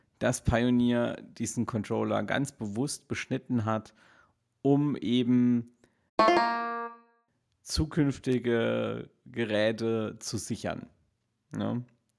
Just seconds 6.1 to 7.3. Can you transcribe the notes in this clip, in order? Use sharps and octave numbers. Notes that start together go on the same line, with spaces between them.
A3
F4
A#3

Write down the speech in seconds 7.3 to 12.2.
zukünftige Geräte zu sichern. Ne?